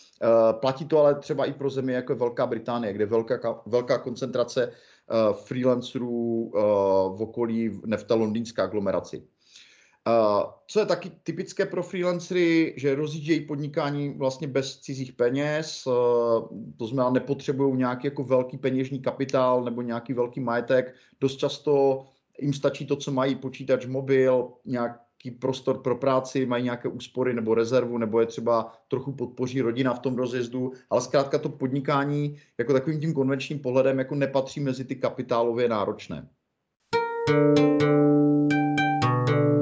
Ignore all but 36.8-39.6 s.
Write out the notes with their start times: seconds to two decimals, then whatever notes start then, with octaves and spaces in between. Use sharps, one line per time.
36.93 A#4
37.27 D3
37.56 C4
37.80 D3
38.50 G5
38.78 G5
39.02 B2
39.27 D3